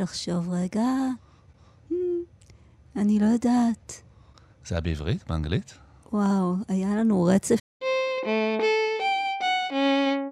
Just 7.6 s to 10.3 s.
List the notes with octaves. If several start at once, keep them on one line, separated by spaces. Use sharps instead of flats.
C5
A3
A4
G5
F#5
C#4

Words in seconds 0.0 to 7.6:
לחשוב רגע. Hmm, אני לא יודעת. זה היה בעברית? באנגלית? וואו, היה לנו רצף